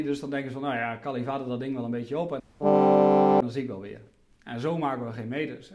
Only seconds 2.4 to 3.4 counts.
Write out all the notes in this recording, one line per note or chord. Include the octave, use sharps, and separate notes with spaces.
D3 G3 C4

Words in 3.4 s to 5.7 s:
dan zie ik wel weer. En zo maken we geen meters.